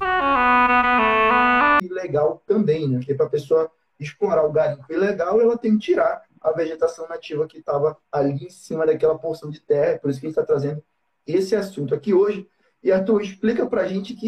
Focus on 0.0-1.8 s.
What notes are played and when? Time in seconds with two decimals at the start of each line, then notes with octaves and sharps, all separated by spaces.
0.01 G4
0.05 F#4
0.21 C#4
0.36 B3
0.68 B3
0.83 B3
0.99 A3
1.30 B3
1.61 D4